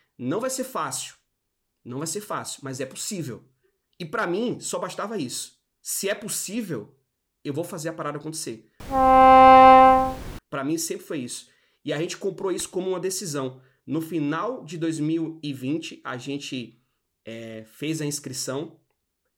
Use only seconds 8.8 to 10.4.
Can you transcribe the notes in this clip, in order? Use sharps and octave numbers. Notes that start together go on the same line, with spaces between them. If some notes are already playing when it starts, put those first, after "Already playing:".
C4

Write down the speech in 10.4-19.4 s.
Para mim sempre foi isso. E a gente comprou isso como uma decisão. No final de 2020, a gente é, fez a inscrição